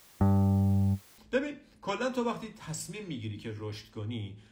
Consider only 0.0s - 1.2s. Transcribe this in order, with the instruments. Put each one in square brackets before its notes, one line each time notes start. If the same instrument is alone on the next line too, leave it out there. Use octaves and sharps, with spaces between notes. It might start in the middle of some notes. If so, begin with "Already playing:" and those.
[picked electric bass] G2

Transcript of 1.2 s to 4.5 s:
ببین کلا تو وقتی تصمیم می‌گیری که رشد کنی